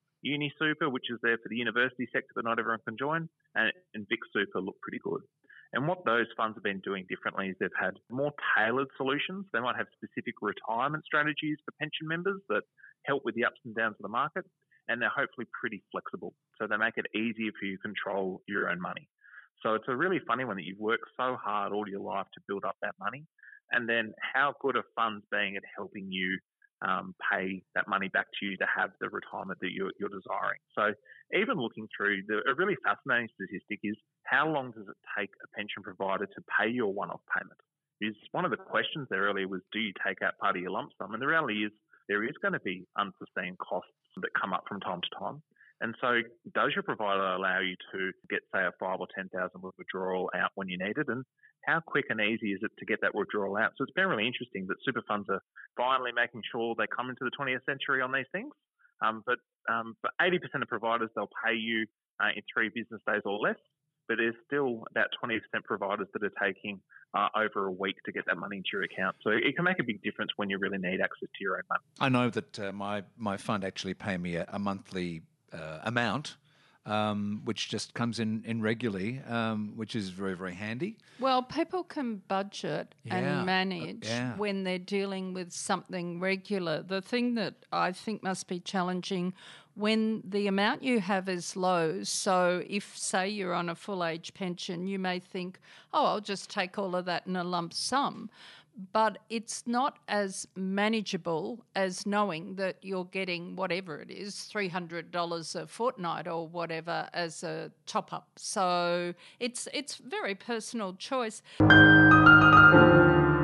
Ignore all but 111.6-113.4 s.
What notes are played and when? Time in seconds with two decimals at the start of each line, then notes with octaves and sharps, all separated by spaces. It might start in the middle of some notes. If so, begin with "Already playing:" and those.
Already playing: G#1 G#2 D#3
111.70 G6
112.11 D#6
112.26 F6
112.41 D#6
112.53 D#6
112.57 F6
112.72 D#2 D3 F3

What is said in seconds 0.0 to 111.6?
Uni Super, which is there for the university sector, but not everyone can join, and, and Vic Super look pretty good. And what those funds have been doing differently is they've had more tailored solutions. They might have specific retirement strategies for pension members that help with the ups and downs of the market, and they're hopefully pretty flexible. So they make it easier for you to control your own money. So it's a really funny one that you've worked so hard all your life to build up that money. And then how good are funds being at helping you um, pay that money back to you to have the retirement that you're, you're desiring? So even looking through, the, a really fascinating statistic is how long does it take a pension provider to pay your one-off payment? Is one of the questions there earlier was, do you take out part of your lump sum? And the reality is there is going to be unsustained costs that come up from time to time. And so, does your provider allow you to get, say, a five or ten thousand withdrawal out when you need it? And how quick and easy is it to get that withdrawal out? So it's been really interesting that super funds are finally making sure they come into the 20th century on these things. Um, but um, for 80% of providers, they'll pay you uh, in three business days or less. But there's still about 20% providers that are taking uh, over a week to get that money into your account. So it can make a big difference when you really need access to your own money. I know that uh, my my fund actually pay me a, a monthly uh, amount. Um, which just comes in, in regularly, um, which is very, very handy. Well, people can budget yeah. and manage yeah. when they're dealing with something regular. The thing that I think must be challenging when the amount you have is low. So, if, say, you're on a full age pension, you may think, oh, I'll just take all of that in a lump sum but it's not as manageable as knowing that you're getting whatever it is $300 a fortnight or whatever as a top up so it's it's very personal choice.